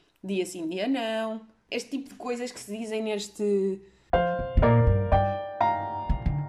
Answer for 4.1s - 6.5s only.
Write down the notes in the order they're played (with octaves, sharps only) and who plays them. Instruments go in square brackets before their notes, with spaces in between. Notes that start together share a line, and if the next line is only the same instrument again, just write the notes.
[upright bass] F3 [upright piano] C5 F5
[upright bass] C3
C3
[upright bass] A#2 [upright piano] A#4 D5
[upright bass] G2
[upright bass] G2 [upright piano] D5 G5
[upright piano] F5 A#5
[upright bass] C3
D3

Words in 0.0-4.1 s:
dia sim, dia não. Este tipo de coisas que se dizem neste